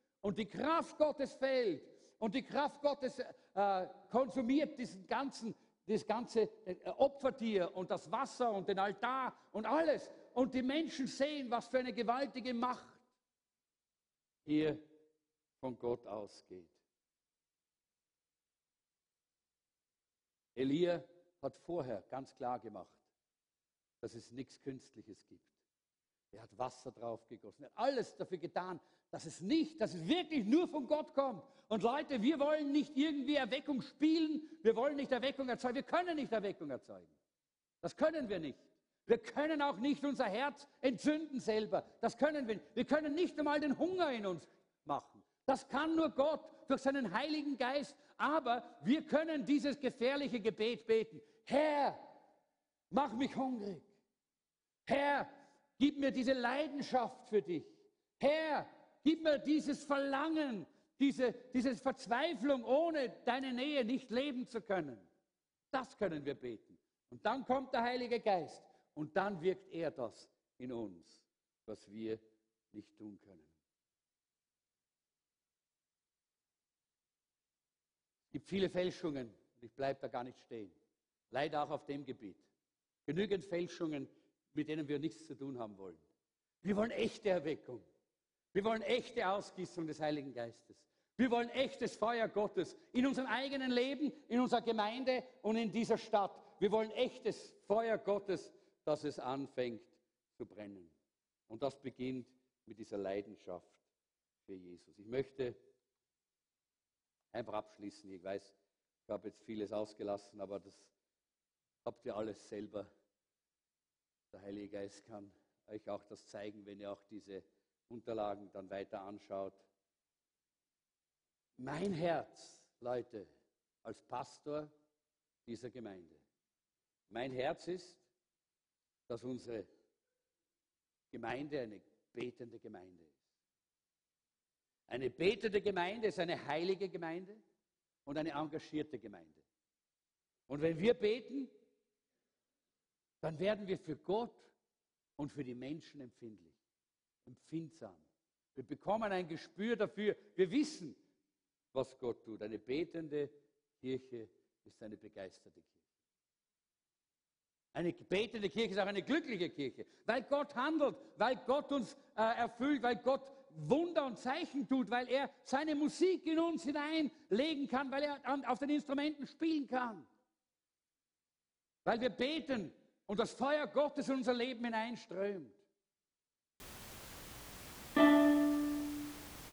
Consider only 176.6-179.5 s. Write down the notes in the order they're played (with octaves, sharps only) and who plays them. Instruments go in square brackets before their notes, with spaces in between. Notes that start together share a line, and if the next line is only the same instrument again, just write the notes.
[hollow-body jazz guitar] D4 E5 A5